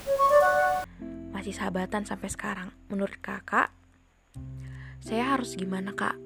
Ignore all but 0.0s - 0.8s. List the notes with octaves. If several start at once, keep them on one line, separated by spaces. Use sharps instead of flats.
C#5
C#6
D5
F#5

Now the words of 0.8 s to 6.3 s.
masih sahabatan sampai sekarang. Menurut kakak saya harus gimana kak?